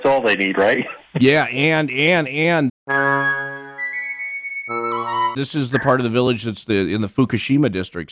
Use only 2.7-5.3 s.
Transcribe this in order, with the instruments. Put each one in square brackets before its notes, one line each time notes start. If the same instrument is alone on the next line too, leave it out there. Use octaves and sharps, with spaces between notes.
[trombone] C#3 [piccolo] G#6
[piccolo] F#6
G#6
G#6
B6
C#7
C#7
[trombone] A#2 [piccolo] E6
[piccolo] E6
B5
C#6
A#5
B5